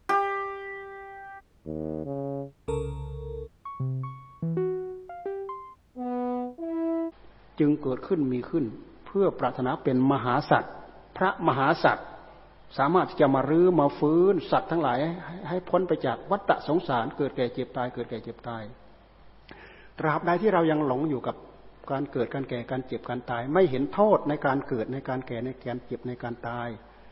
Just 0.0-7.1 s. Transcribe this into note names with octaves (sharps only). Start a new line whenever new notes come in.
G4
D#2
C#3
C2 C#3 A4 A#4
C#6
C3
C#6
E3
F#4
F5
G4
C6
B3
E4